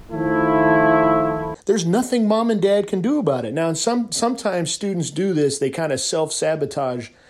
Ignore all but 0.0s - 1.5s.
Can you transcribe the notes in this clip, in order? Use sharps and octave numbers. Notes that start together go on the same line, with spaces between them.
D#3 F3 A3 E4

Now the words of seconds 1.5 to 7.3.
There's nothing mom and dad can do about it. Now, some sometimes students do this; they kind of self sabotage